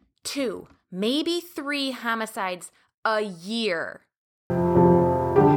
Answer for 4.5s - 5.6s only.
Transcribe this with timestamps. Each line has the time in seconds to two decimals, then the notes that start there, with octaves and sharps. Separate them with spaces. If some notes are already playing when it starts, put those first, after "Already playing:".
Already playing: F2 C3 F3 C4
4.75 F2 C3 F3
5.36 D3 G3 G4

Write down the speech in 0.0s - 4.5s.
two, maybe three homicides a year.